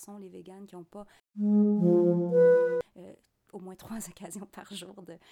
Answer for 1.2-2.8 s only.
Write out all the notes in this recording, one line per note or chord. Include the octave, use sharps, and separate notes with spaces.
G#3
F3
B4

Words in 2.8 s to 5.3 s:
euh, au moins trois occasions par jour de